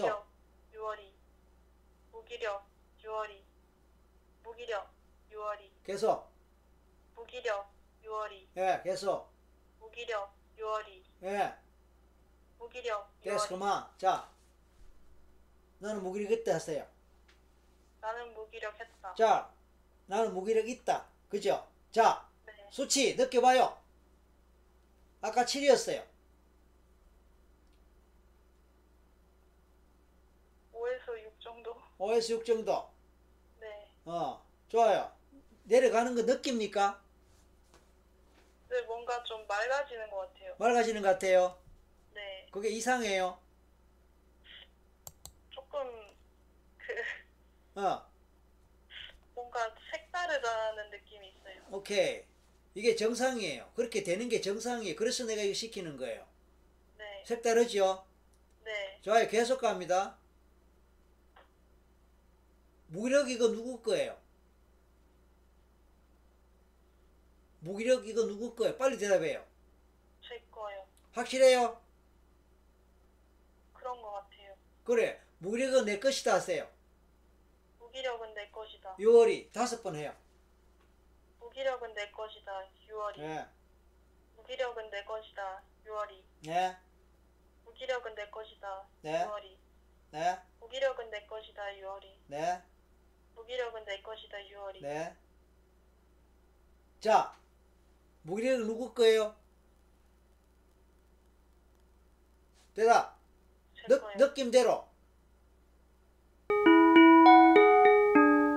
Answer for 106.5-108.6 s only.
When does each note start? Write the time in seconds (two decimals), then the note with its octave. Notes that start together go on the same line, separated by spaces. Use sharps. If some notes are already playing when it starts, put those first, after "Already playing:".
Already playing: G#4
106.66 E4
106.96 E4
107.26 F#5
107.56 G#4
107.85 G#4
108.15 D4